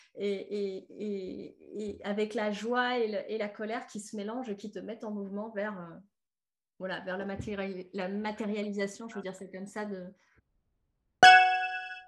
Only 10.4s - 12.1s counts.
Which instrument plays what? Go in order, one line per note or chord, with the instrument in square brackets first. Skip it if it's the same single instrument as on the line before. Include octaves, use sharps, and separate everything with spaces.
[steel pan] F#5 [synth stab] F#6 G#6 E7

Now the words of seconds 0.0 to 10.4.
et, avec la joie et, la colère qui se mélangent et qui te mettent en mouvement vers, euh, voilà, vers la, la, matérialisation, je veux dire, c'est comme ça, de,